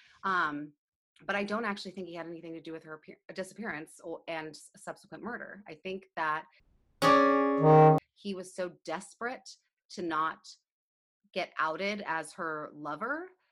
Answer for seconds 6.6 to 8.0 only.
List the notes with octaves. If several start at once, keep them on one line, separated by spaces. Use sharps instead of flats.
C#4 G#4 D5
D#3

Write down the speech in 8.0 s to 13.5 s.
he was so desperate to not get outed as her lover